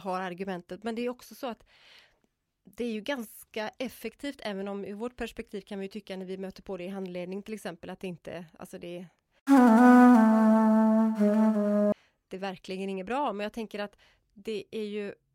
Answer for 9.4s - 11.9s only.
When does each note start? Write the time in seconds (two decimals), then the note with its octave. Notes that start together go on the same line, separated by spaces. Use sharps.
9.48 C#4
9.58 B3
9.68 A3
9.78 B3
10.15 A3
11.17 G#3
11.34 A3
11.51 A3
11.55 G#3